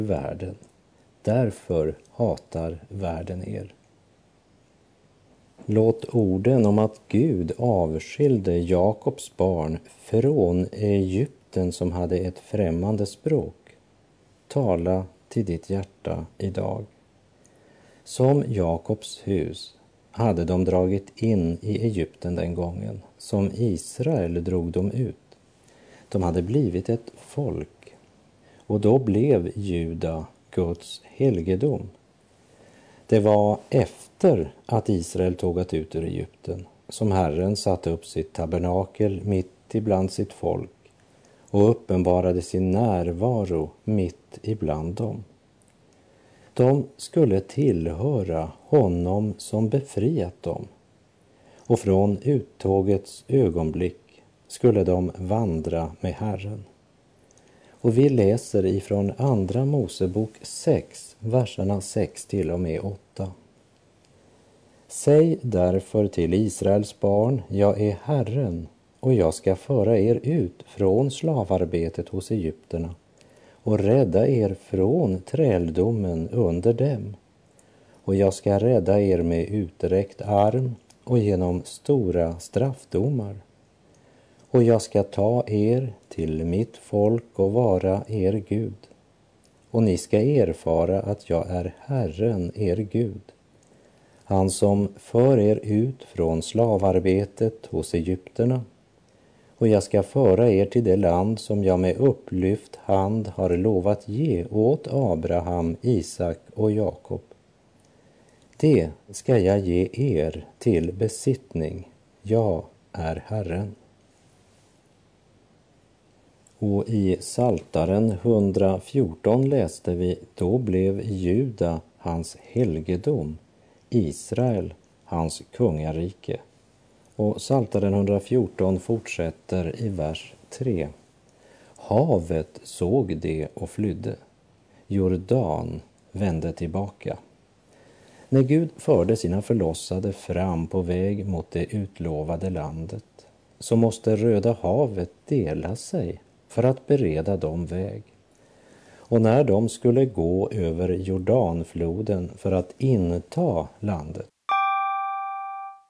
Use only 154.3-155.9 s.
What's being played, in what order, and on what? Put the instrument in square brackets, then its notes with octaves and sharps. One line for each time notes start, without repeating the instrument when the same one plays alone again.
[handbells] G5 D6